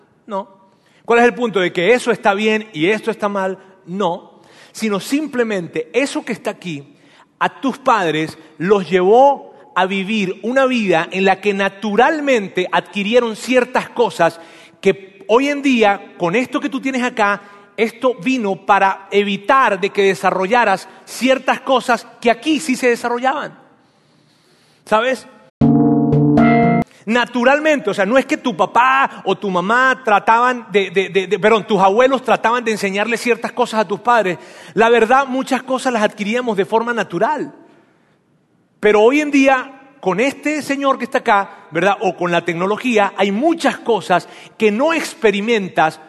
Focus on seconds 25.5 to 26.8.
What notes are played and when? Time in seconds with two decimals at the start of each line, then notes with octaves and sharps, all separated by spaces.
25.61 D3 A#3 C#4
26.12 D3
26.37 A#3 E5 F5
26.63 F3